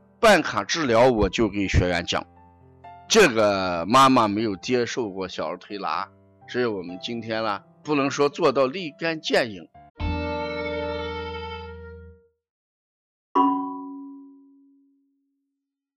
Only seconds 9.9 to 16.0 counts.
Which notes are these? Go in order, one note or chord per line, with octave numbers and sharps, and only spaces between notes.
E2 F#3 D4 A4 A#4
C#4 F#4 B5 C#6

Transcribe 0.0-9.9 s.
办卡治疗我就给学员讲，这个妈妈没有接受过小儿推拿，所以我们今天呢，不能说做到立竿见影，